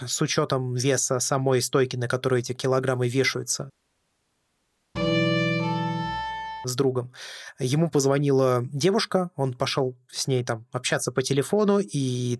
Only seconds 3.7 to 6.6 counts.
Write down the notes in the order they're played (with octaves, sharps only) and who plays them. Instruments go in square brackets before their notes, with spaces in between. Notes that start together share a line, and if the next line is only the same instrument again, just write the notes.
[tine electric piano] B1 E3 [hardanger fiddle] D5
[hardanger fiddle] A4